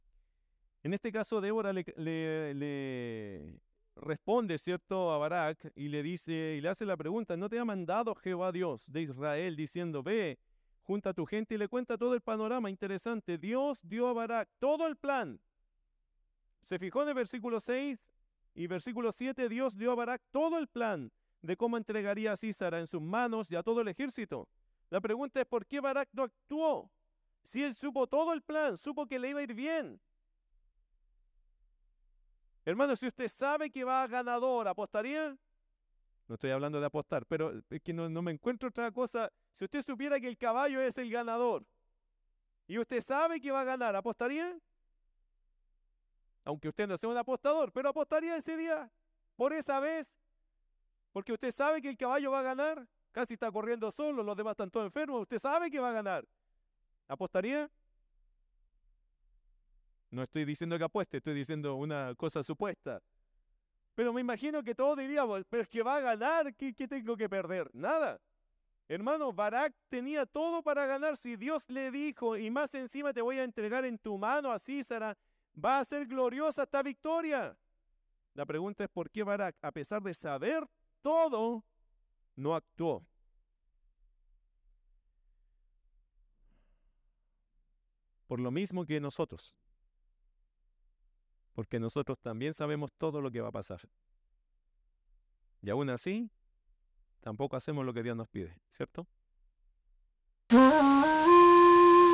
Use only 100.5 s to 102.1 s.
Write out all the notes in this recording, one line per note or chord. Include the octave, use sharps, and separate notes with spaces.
A#3
C4
D#4
C#4
D#4
F4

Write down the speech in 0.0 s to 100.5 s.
en este caso Débora le, le responde, ¿cierto?, a Barak y le dice, y le hace la pregunta, ¿no te ha mandado Jehová Dios de Israel diciendo, ve, junta a tu gente y le cuenta todo el panorama interesante? Dios dio a Barak todo el plan. Se fijó en el versículo 6 y versículo 7, Dios dio a Barak todo el plan de cómo entregaría a Císara en sus manos y a todo el ejército. La pregunta es, ¿por qué Barak no actuó? Si él supo todo el plan, supo que le iba a ir bien. Hermano, si usted sabe que va a ganador, ¿apostaría? No estoy hablando de apostar, pero es que no, no me encuentro otra cosa. Si usted supiera que el caballo es el ganador y usted sabe que va a ganar, ¿apostaría? aunque usted no sea un apostador, pero apostaría ese día, por esa vez, porque usted sabe que el caballo va a ganar, casi está corriendo solo, los demás están todos enfermos, usted sabe que va a ganar. ¿Apostaría? No estoy diciendo que apueste, estoy diciendo una cosa supuesta. Pero me imagino que todos diríamos, pero es que va a ganar, ¿qué, tengo que perder? Nada. Hermano, Barak tenía todo para ganar si Dios le dijo, y más encima te voy a entregar en tu mano a Císara Va a ser gloriosa esta victoria. La pregunta es por qué Barak, a pesar de saber todo, no actuó. Por lo mismo que nosotros. Porque nosotros también sabemos todo lo que va a pasar. Y aún así, tampoco hacemos lo que Dios nos pide, ¿cierto?